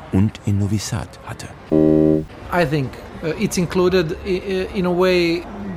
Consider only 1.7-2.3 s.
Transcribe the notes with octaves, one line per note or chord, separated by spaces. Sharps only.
D#2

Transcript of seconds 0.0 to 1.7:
und in Novi Sad hatte.